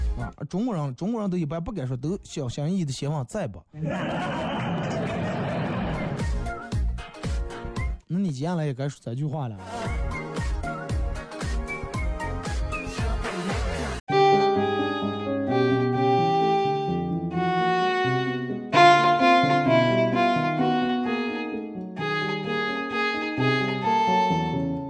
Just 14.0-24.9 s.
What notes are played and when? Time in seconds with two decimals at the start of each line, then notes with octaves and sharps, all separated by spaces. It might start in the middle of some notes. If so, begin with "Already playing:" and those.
14.09 D3 G4
14.32 G#3
14.56 G#2 G#4
14.79 D4
15.02 G#2
15.26 C#4
15.48 B2 G4
15.71 B2
15.95 C#3 G4
16.18 E3
16.41 A3
16.65 D3
16.88 F2
17.11 E3
17.34 F3 F#4
17.57 A#3
17.80 G#3
18.04 C3
18.27 B3
18.50 G#3
18.73 D3 F4
18.96 A#3
19.19 C4 F4
19.43 D3
19.66 B2 E4
19.89 G3
20.12 B3 F4
20.36 D#3
20.58 B3 F#4
20.82 B3
21.05 A#3 G#4
21.28 D#4
21.52 A3
21.75 F#3
21.98 D#3 G#4
22.21 G3
22.44 A#3 G#4
22.68 C#4
22.91 A#3 G#4
23.14 D#4
23.37 C3 G#4
23.60 G3
23.83 A#3 A4
24.07 F#3
24.30 E2
24.53 C#3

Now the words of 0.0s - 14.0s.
啊，中国人中国人都一般不敢说，都小心翼翼的希望在不？那你接下来也该说这句话了。